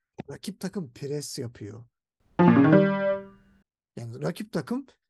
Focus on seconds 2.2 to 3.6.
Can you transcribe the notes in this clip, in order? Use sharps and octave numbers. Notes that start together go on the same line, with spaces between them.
F3
A#2
C#3
D#3
G3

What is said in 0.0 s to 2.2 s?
Rakip takım pres yapıyor.